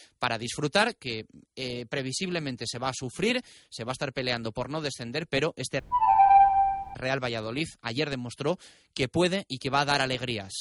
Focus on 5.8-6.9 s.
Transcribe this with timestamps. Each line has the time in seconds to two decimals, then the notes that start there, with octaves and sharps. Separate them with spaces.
5.91 B5
5.99 A5
6.07 G5
6.17 G5
6.28 G5